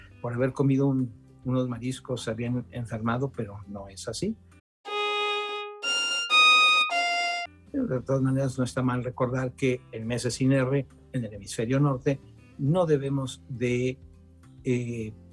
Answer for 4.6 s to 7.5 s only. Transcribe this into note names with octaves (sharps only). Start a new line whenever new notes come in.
G#4
F6
D#6
F5